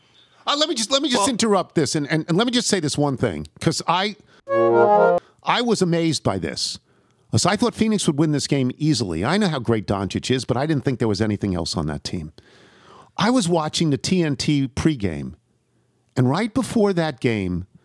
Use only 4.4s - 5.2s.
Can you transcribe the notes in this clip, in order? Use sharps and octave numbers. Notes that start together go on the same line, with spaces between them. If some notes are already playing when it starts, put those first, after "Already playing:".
A#2 C#5
G#3 A#4
F4
G#4
F3
A#4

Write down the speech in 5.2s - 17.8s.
I was amazed by this. So I thought Phoenix would win this game easily. I know how great Doncic is, but I didn't think there was anything else on that team. I was watching the TNT pregame, and right before that game,